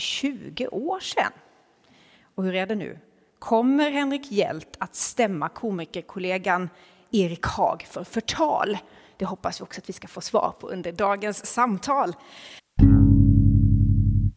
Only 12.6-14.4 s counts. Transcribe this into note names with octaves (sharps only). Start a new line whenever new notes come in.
F#1 G#2 C#4